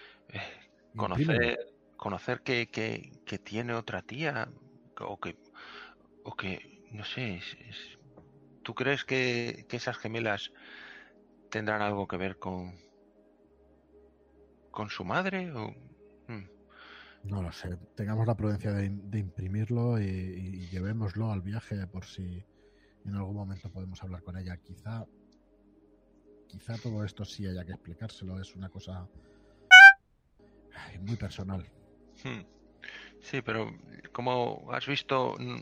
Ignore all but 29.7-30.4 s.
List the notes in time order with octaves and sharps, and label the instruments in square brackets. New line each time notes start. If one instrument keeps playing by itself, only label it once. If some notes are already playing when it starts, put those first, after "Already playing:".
[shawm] F#5
G5